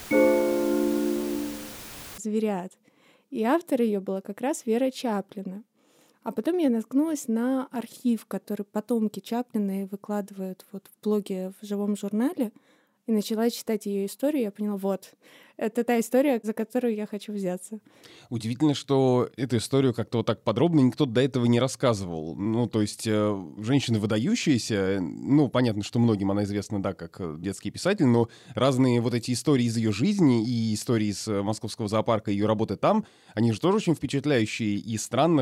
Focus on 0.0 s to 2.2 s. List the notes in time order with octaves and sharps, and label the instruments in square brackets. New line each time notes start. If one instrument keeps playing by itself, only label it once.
[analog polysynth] A3 D4 [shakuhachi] F4 [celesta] G#4 C5 C#7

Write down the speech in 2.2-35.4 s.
зверят. И автор ее была как раз Вера Чаплина. А потом я наткнулась на архив, который потомки Чаплина выкладывают вот в блоге в живом журнале и начала читать ее историю, я поняла, вот, это та история, за которую я хочу взяться. Удивительно, что эту историю как-то вот так подробно никто до этого не рассказывал. Ну, то есть э, женщины выдающиеся, ну, понятно, что многим она известна, да, как детский писатель, но разные вот эти истории из ее жизни и истории из московского зоопарка, ее работы там, они же тоже очень впечатляющие. И странно,